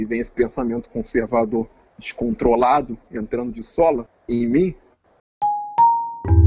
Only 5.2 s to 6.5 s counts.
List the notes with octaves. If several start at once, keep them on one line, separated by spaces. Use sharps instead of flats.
G#5
A#5
E2 G2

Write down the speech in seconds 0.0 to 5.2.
vem esse pensamento conservador descontrolado, entrando de sola em mim,